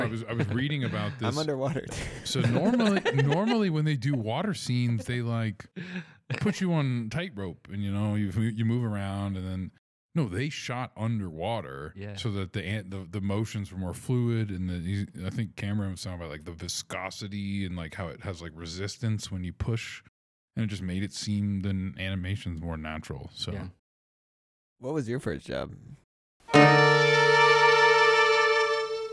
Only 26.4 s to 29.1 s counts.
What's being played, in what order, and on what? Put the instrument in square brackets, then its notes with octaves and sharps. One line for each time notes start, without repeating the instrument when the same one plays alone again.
[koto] D3 D#4 [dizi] A4 [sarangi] A#4 [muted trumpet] D5